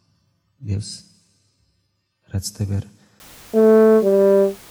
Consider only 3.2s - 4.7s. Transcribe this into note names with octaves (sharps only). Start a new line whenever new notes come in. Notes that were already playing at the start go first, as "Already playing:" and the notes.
A3
G3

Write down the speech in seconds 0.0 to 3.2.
Dievs redz tevi ar